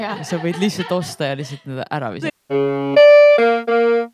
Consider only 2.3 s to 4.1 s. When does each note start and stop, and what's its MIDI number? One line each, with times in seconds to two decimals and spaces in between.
2.51 2.94 49
2.96 3.34 74
3.38 3.59 58
3.68 4.01 58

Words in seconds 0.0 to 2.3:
sa võid lihtsalt osta ja lihtsalt need ära visata.